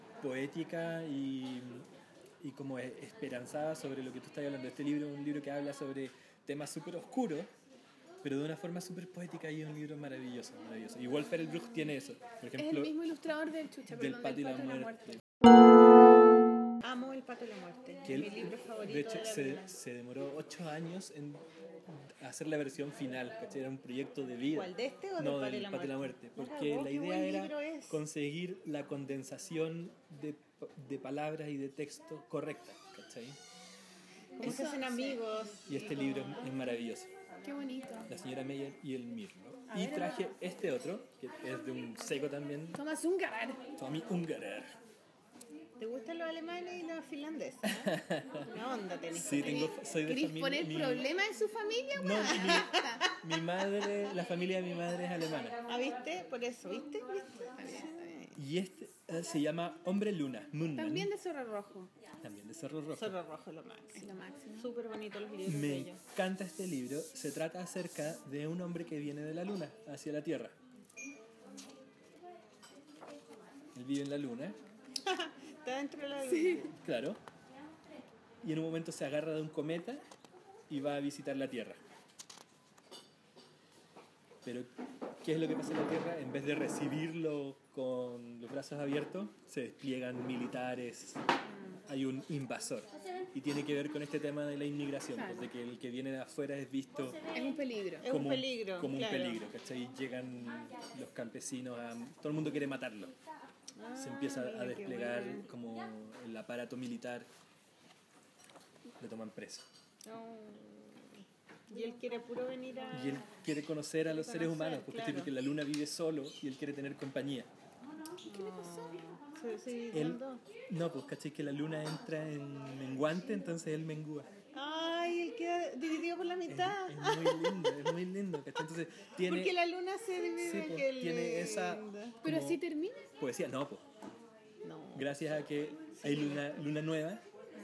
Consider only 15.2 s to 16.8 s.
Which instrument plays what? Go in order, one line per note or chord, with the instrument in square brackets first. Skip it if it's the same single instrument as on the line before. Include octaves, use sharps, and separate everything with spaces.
[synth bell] A#3 F#5 [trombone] B3 [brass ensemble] F4 A4